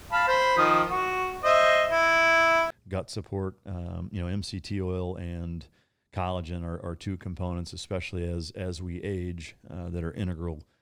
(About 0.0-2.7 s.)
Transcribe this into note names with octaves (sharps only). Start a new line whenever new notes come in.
F5 A5 B5
C5 B5
D#3 F3 D#6
F#4
C5 D#5 E5
E4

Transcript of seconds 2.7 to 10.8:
gut support. Um, you know, MCT oil and collagen are, are two components, especially as as we age, uh, that are integral